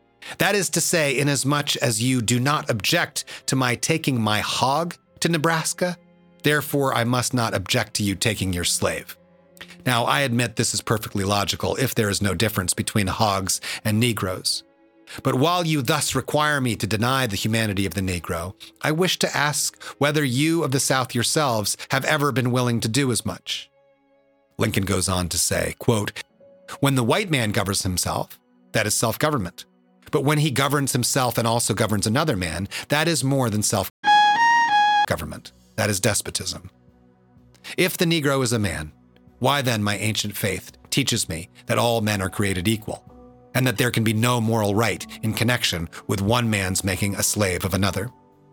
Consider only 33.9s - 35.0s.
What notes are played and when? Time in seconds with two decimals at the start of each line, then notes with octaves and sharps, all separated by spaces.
34.05 G#5
34.38 A#5
34.70 G#5